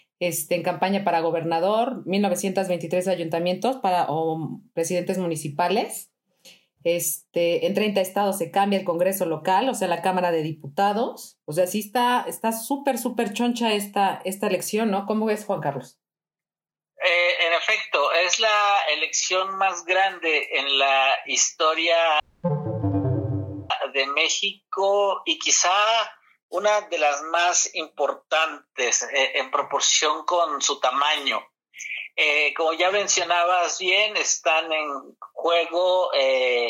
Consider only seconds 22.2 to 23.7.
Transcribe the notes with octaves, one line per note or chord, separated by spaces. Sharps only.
F3
D3
A2
G2
G2
C3
A2
G2